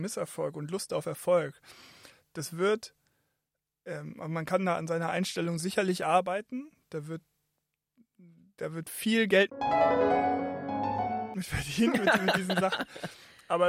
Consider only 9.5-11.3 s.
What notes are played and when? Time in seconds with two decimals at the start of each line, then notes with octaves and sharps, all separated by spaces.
9.51 C#4
9.61 G#5
9.67 D2 E5
9.81 F#2 D5
9.90 B4
9.96 F#2
10.01 G#4
10.10 C#4 F#5
10.25 F#2
10.39 C#4
10.54 C#3
10.69 G#2 G#5
10.83 G#2 A5
10.98 A3 F#5